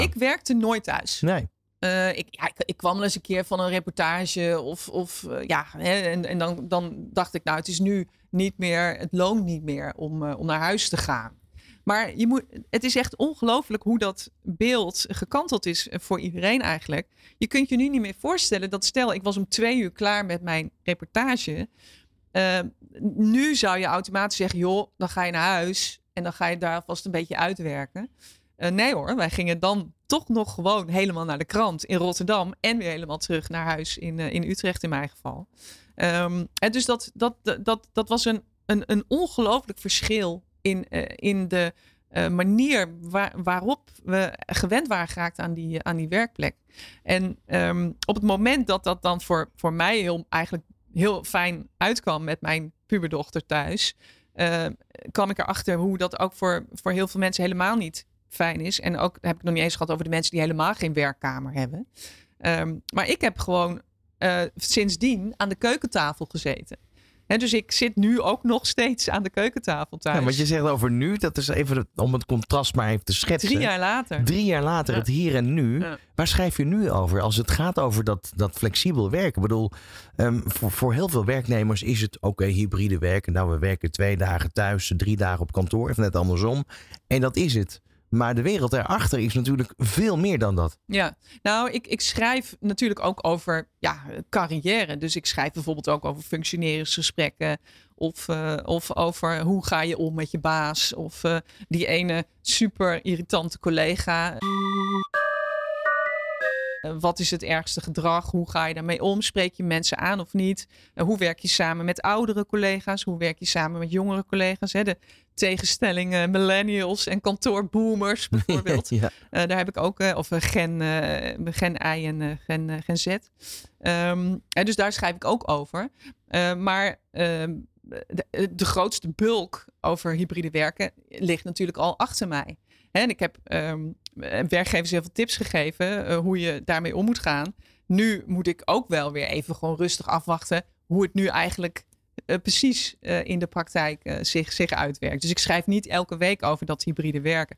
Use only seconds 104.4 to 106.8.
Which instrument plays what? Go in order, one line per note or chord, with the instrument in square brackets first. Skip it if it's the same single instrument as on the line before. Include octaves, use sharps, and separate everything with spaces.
[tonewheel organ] G3 B5 [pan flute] D6
[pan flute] D5 [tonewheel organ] D#5 [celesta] D6 G6 G#6
[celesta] D6 F#6 A#6
B6
[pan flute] C5 [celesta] G#6 A#6